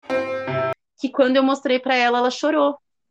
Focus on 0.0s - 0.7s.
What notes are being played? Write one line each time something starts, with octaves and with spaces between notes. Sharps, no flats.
C4
C3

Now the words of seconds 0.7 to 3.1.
que quando eu mostrei para ela, ela chorou.